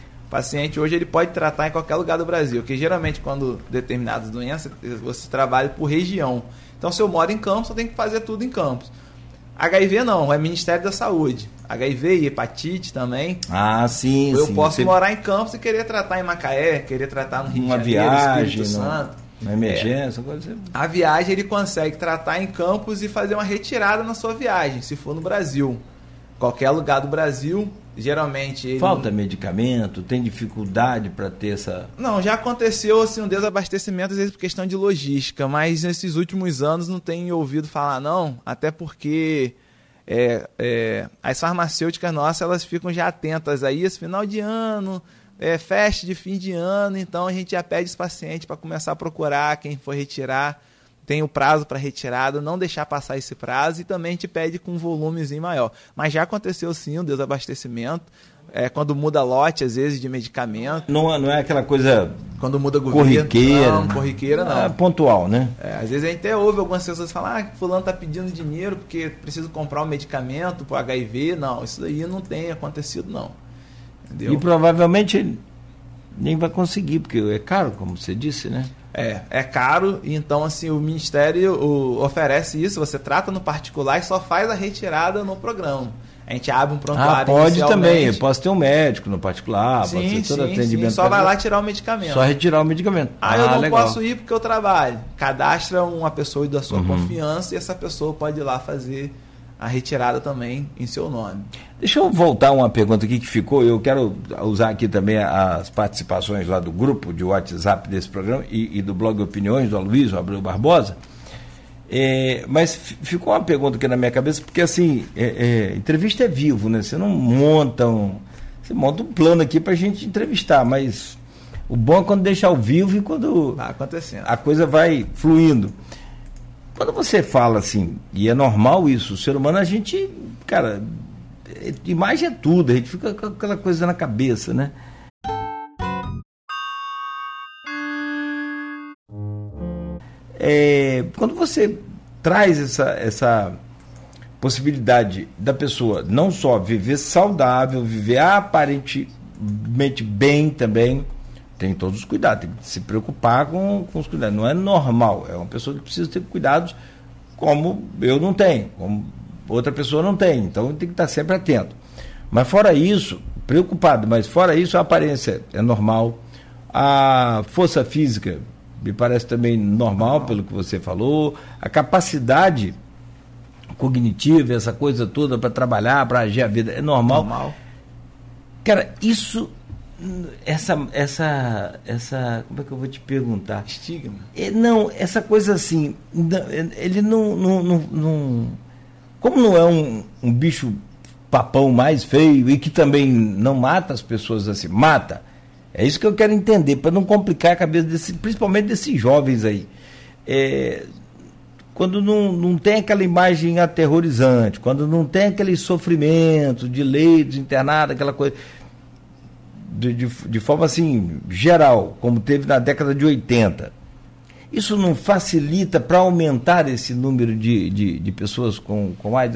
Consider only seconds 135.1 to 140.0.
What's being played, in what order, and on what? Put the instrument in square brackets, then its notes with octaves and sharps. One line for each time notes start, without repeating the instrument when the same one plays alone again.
[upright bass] G#2 C#4 [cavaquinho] A4 G5
[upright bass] D4
[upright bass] C#2 F#2 [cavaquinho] F#4 B4 C5
[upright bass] F1 A#1 [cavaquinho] D#6
[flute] C#6 [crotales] D#6 G6 F7
[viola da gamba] D4 [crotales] C#6 F#6 C7 [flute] G#6
[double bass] G#2
D2 F3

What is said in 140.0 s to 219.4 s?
É, quando você traz essa, essa possibilidade da pessoa não só viver saudável, viver aparentemente bem também, tem todos os cuidados, tem que se preocupar com, com os cuidados. Não é normal, é uma pessoa que precisa ter cuidados como eu não tenho, como outra pessoa não tem. Então tem que estar sempre atento. Mas fora isso, preocupado, mas fora isso, a aparência é normal, a força física me parece também normal, pelo que você falou. A capacidade cognitiva, essa coisa toda para trabalhar, para agir a vida, é normal. normal. Cara, isso essa essa essa como é que eu vou te perguntar estigma é, não essa coisa assim ele não, não, não, não como não é um, um bicho papão mais feio e que também não mata as pessoas assim mata é isso que eu quero entender para não complicar a cabeça desse principalmente desses jovens aí é, quando não, não tem aquela imagem aterrorizante, quando não tem aquele sofrimento de leitos, internado, aquela coisa. De, de, de, forma assim, geral, como teve na década de 80. Isso não facilita para aumentar esse número de, de, de, pessoas com, com AIDS?